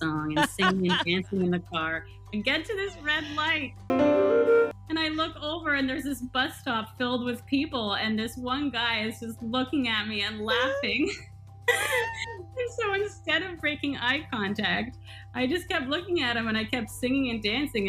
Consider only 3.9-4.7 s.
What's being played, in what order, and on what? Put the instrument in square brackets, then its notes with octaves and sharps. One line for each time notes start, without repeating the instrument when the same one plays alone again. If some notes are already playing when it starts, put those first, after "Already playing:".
Already playing: [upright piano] C4 F4
D4
[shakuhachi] G4
A#4
A#4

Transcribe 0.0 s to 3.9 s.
song and singing and dancing in the car. I get to this red light,